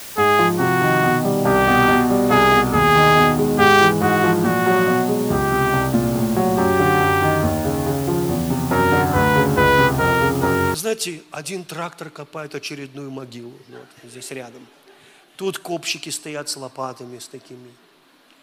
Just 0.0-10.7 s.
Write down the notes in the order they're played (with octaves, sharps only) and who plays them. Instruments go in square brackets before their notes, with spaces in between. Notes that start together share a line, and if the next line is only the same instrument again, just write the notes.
[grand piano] G#2 [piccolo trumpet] G#4
[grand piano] F3
[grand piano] C3 [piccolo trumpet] F#4
[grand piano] D#3
B2
G3
[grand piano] C2 [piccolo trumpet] G4
[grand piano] B2
B2
G3
[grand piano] C2 [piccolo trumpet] G#4
[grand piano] B2
[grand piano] D#2 [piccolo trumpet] G#4
[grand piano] D#3
B2
G#3
[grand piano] G#2 [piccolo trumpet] G4
[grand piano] E3
[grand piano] G#2 [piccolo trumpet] F#4
[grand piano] F3
[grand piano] A#2 [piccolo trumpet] F#4
[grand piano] F#3
B2
G#3
[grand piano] C#2 [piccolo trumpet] G4
[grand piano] C3
C2
A#2
A2
F#3
[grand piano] F#2 [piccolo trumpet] G4
[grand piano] D3
F#2
D#3
D#2
C#3
C#3
F3
E2
C3
[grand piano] F#2 [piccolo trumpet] A#4
[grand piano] D3
[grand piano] D2 [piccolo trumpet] B4
[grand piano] C#3
[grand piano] C#2 [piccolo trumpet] B4
[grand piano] C3
[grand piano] F2 [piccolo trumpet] A#4
[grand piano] C#3
[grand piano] F#2 [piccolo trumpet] A#4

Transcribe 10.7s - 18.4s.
знаете, один трактор копает очередную могилу, вот, здесь рядом. Тут копщики стоят с лопатами, с такими.